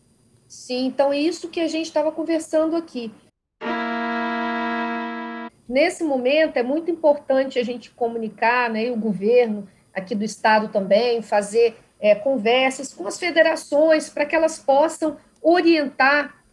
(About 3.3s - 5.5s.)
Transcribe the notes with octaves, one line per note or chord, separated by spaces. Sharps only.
A#3 E4